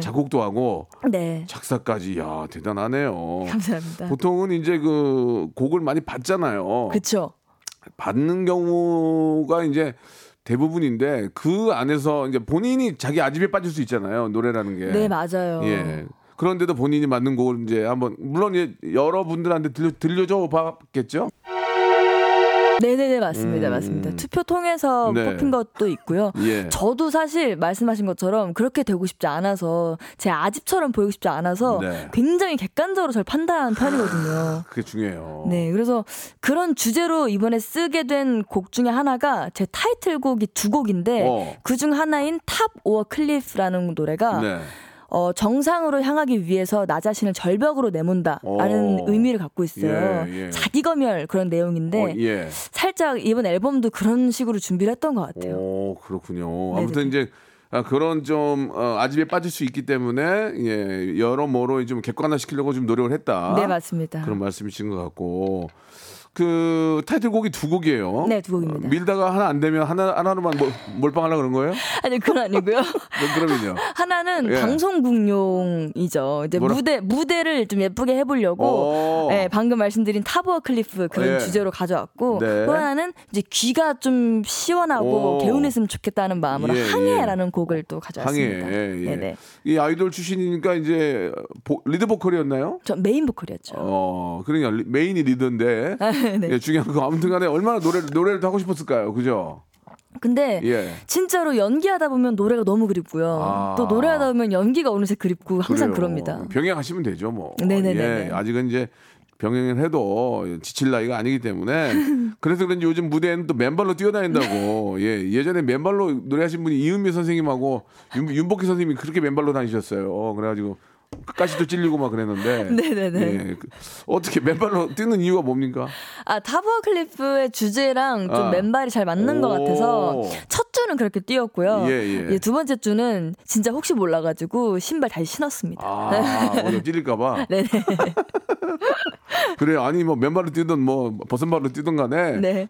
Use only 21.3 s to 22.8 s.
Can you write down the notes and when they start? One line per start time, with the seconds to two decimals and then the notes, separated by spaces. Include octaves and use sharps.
21.42 F#4 A#4 E5 F#5 G5 A#5